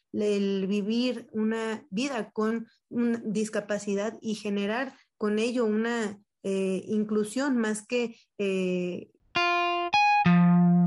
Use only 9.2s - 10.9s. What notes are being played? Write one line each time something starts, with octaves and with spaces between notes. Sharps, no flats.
F4
G#5
F3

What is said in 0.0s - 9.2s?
el vivir una vida con una discapacidad y generar con ello una eh, inclusión más que eh,